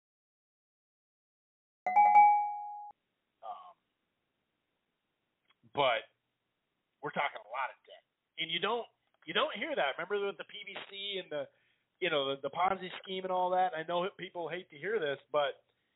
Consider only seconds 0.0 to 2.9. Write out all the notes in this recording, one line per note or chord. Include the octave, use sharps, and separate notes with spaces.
F#5
G#5
F#5
G#5